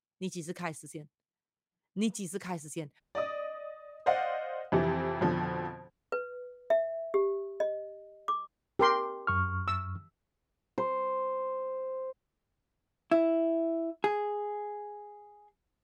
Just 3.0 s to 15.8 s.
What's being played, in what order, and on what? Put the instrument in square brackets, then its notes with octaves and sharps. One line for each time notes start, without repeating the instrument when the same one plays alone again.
[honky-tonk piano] D5 D#5 D#6
C5 D5 D#5 F5 F#5
F2 C3 E3
F2 B2 D3 F3
[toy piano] B4
E5
G4
D#5
D6
[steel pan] G4 A#4 C6
[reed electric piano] F#2 C#6 F6
[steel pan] E6
[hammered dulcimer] C5
[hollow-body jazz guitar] E4
G#4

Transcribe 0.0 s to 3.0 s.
你几时开始先？你几时开始先？